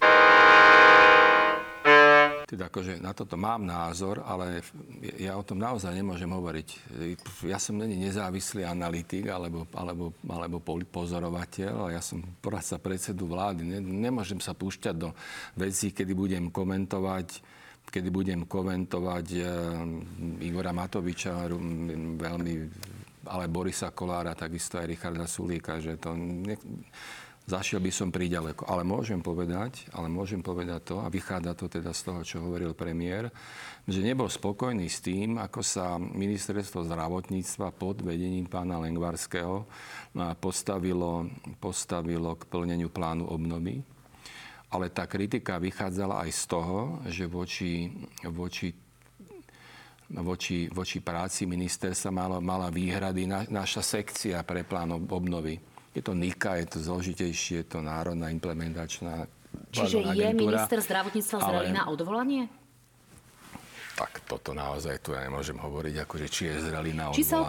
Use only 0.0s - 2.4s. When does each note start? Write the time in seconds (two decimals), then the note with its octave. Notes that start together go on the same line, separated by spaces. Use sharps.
0.01 D#3 E3 G#3 B3 A#4 C5
1.85 D3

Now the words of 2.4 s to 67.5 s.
Teda akože na toto mám názor, ale ja o tom naozaj nemôžem hovoriť. Ja som není nezávislý analytik alebo, alebo, alebo pozorovateľ, ja som poradca pre predsedu vlády. Nemôžem sa púšťať do vecí, kedy budem komentovať kedy budem komentovať eh, Igora Matoviča, veľmi, ale Borisa Kolára, takisto aj Richarda Sulíka, že to ne, zašiel by som príďaleko. Ale môžem povedať, ale môžem povedať to, a vychádza to teda z toho, čo hovoril premiér, že nebol spokojný s tým, ako sa ministerstvo zdravotníctva pod vedením pána Lengvarského postavilo, postavilo k plneniu plánu obnovy. Ale tá kritika vychádzala aj z toho, že voči, voči voči, voči práci ministerstva mala, mala výhrady na, naša sekcia pre plán obnovy. Je to NIKA, je to zložitejšie, je to národná implementačná Čiže je minister zdravotníctva zrelý na odvolanie? tak toto naozaj tu ja nemôžem hovoriť, akože či je zrelý na Či sa o